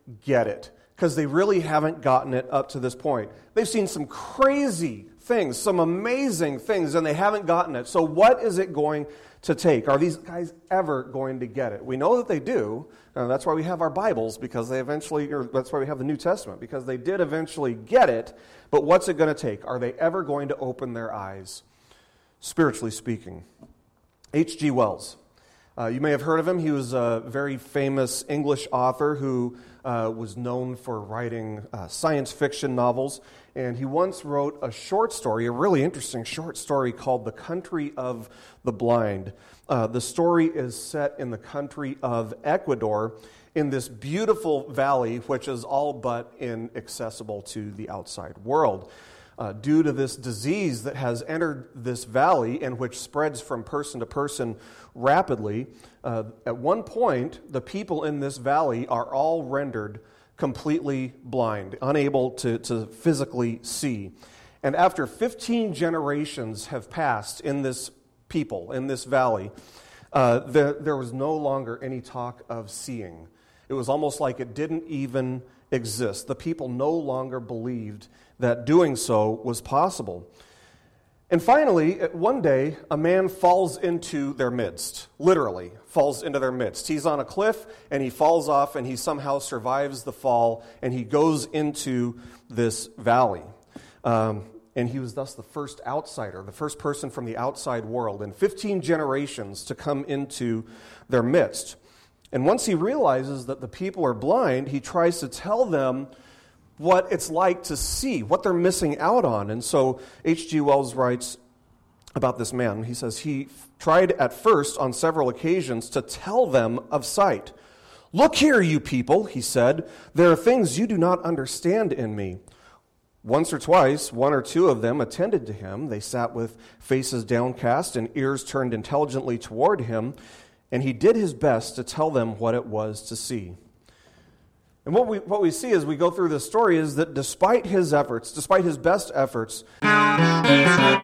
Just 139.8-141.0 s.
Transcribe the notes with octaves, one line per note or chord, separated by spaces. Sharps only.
D3 G#3
E3 F#4
C#3 A#3
F3 F#4
C3 G3 A3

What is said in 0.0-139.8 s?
get it? Because they really haven't gotten it up to this point. They've seen some crazy things, some amazing things, and they haven't gotten it. So, what is it going to take? Are these guys ever going to get it? We know that they do. Uh, that's why we have our Bibles, because they eventually, or that's why we have the New Testament, because they did eventually get it. But what's it going to take? Are they ever going to open their eyes? Spiritually speaking. H.G. Wells. Uh, you may have heard of him. He was a very famous English author who uh, was known for writing uh, science fiction novels. And he once wrote a short story, a really interesting short story called The Country of the Blind. Uh, the story is set in the country of Ecuador in this beautiful valley, which is all but inaccessible to the outside world uh, due to this disease that has entered this valley and which spreads from person to person rapidly. Uh, at one point, the people in this valley are all rendered completely blind, unable to, to physically see. And after 15 generations have passed in this people, in this valley, uh, there, there was no longer any talk of seeing. It was almost like it didn't even exist. The people no longer believed that doing so was possible. And finally, one day, a man falls into their midst, literally, falls into their midst. He's on a cliff and he falls off and he somehow survives the fall and he goes into this valley. Um, and he was thus the first outsider, the first person from the outside world in 15 generations to come into their midst. And once he realizes that the people are blind, he tries to tell them what it's like to see, what they're missing out on. And so H.G. Wells writes about this man. He says he tried at first on several occasions to tell them of sight. Look here, you people, he said. There are things you do not understand in me. Once or twice, one or two of them attended to him. They sat with faces downcast and ears turned intelligently toward him, and he did his best to tell them what it was to see. And what we, what we see as we go through this story is that despite his efforts, despite his best efforts,